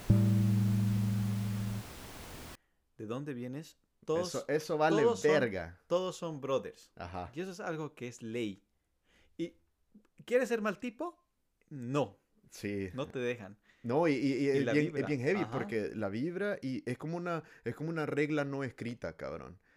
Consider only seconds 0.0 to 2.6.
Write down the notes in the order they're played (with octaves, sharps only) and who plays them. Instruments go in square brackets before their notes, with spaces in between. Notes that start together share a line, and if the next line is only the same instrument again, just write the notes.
[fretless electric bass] A2 G3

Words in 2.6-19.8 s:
de dónde vienes, todos, eso, eso vale todos son- verga. todos son brothers. Ajá. Y eso es algo que es ley. ¿Y quieres ser mal tipo? No, Sí. no te dejan. No, y, y- y es, la bien, es bien heavy ajá. porque la vibra y es como una, es como una regla no escrita, cabrón.